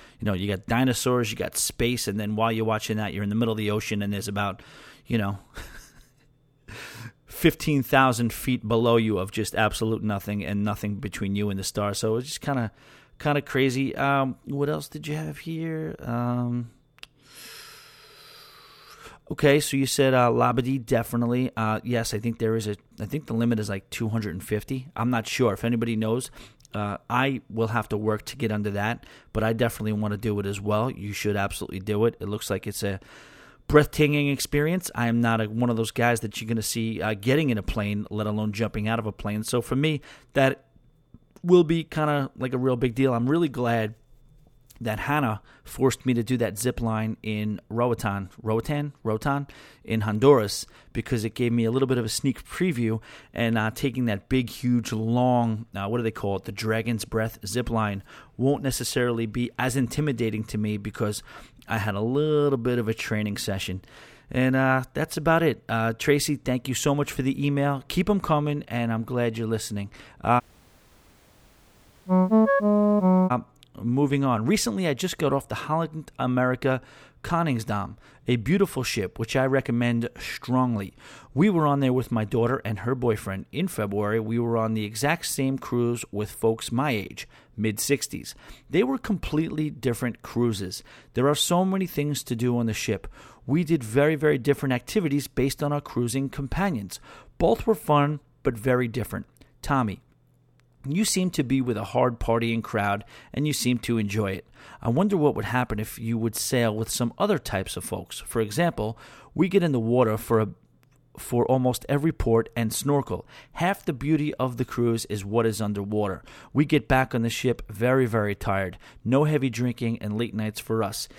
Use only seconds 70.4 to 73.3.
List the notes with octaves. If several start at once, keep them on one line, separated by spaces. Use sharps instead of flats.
F#3
A3
C#5
G#3
F#3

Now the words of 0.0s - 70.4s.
you know, you got dinosaurs, you got space, and then while you're watching that, you're in the middle of the ocean, and there's about, you know. 15,000 feet below you of just absolute nothing and nothing between you and the stars. So it was just kind of kind of crazy. Um, what else did you have here? Um, okay, so you said uh, definitely. Uh, yes, I think there is a. I think the limit is like 250. I'm not sure if anybody knows. Uh, I will have to work to get under that, but I definitely want to do it as well. You should absolutely do it. It looks like it's a breathtaking experience. I am not a, one of those guys that you're going to see uh, getting in a plane, let alone jumping out of a plane. So for me, that will be kind of like a real big deal. I'm really glad that Hannah forced me to do that zip line in Roatan, Roatan, Roatan in Honduras because it gave me a little bit of a sneak preview. And uh, taking that big, huge, long, uh, what do they call it, the Dragon's Breath zip line won't necessarily be as intimidating to me because I had a little bit of a training session. And uh, that's about it. Uh, Tracy, thank you so much for the email. Keep them coming, and I'm glad you're listening.